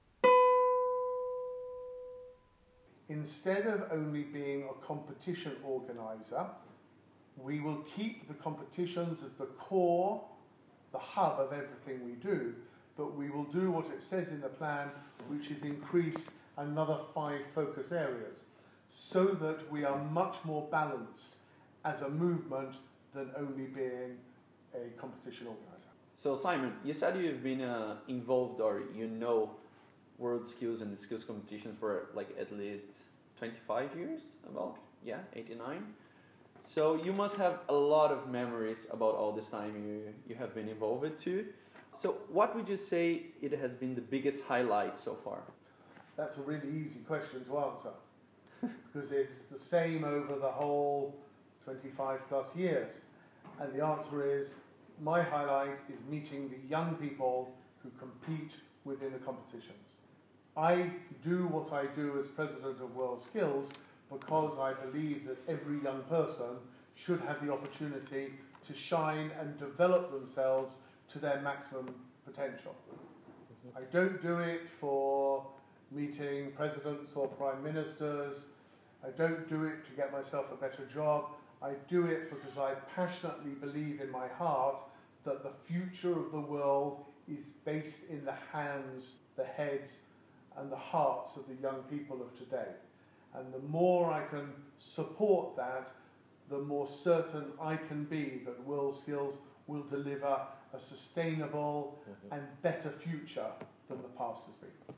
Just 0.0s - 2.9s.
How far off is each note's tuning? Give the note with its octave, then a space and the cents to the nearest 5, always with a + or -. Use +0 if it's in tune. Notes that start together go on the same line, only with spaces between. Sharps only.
B4 +25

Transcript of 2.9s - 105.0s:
instead of only being a competition organizer, we will keep the competitions as the core, the hub of everything we do, but we will do what it says in the plan, which is increase another five focus areas, so that we are much more balanced as a movement than only being a competition organizer. So, Simon, you said you've been uh, involved or you know world skills and skills competitions for like at least 25 years, about, yeah, 89. So you must have a lot of memories about all this time you, you have been involved too. So what would you say it has been the biggest highlight so far? That's a really easy question to answer because it's the same over the whole 25 plus years. And the answer is my highlight is meeting the young people who compete within the competitions. I do what I do as president of World Skills because I believe that every young person should have the opportunity to shine and develop themselves to their maximum potential. I don't do it for meeting presidents or prime ministers. I don't do it to get myself a better job. I do it because I passionately believe in my heart that the future of the world is based in the hands, the heads, and the hearts of the young people of today. And the more I can support that, the more certain I can be that World Skills will deliver a sustainable mm-hmm. and better future than the past has been.